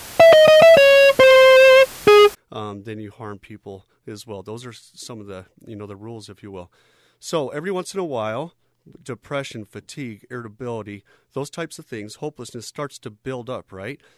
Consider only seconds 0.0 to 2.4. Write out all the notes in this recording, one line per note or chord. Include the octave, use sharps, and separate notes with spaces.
E5
D#5
D#5
E5
C#5
C5
G#4